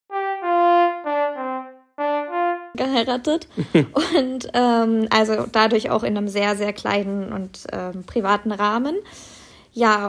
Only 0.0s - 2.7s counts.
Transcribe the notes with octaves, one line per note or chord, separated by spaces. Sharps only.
G4
F4
D4
C4
D4
F4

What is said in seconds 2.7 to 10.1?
geheiratet und ähm, also dadurch auch in einem sehr, sehr kleinen und ähm, privaten Rahmen. Ja,